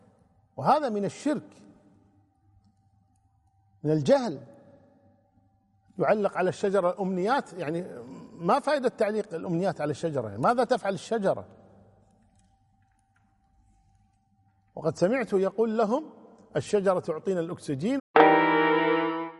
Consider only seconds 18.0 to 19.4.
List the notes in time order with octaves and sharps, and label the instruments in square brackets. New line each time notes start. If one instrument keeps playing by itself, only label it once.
[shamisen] D#3 G3 [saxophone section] E3 [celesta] D#4 [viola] E4 A#4